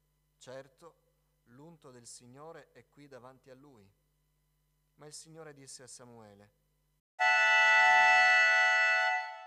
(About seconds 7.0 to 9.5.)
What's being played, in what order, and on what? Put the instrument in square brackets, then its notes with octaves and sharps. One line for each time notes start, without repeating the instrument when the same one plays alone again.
[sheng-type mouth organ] E5 F#5 A5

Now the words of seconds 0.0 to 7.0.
certo, l'unto del Signore è qui davanti a lui. Ma il Signore disse a Samuele,